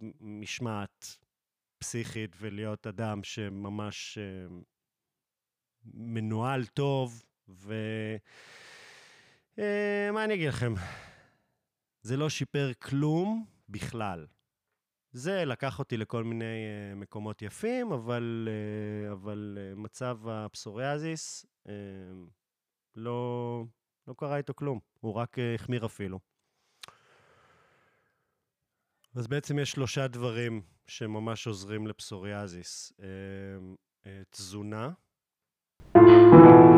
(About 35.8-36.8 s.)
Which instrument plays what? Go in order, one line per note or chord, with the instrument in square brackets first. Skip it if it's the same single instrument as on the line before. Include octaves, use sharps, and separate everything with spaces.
[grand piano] A2 [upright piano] F4
[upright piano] E3
[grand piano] B2